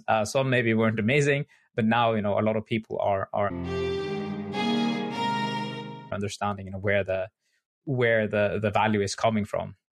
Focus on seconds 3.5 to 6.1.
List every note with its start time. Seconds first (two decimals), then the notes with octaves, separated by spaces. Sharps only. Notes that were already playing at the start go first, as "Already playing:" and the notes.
Already playing: F2 C3 F3
3.66 G4
3.96 G2 D#3 G#3
4.54 C3 D#3 G3 A#3 G#4
5.13 C3 D#3 G#3 A#4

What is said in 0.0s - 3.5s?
Uh, some maybe weren't amazing, but now you know a lot of people are are